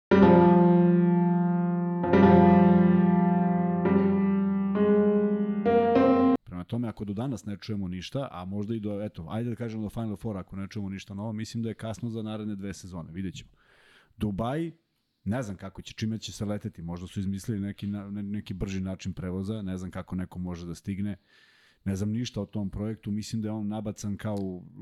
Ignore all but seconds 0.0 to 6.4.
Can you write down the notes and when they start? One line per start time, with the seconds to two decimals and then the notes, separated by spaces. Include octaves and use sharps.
0.11 G3
0.22 F3
2.03 F3
2.13 G3
2.23 F3
3.85 G3
4.75 G#3
5.66 A#3
5.95 C4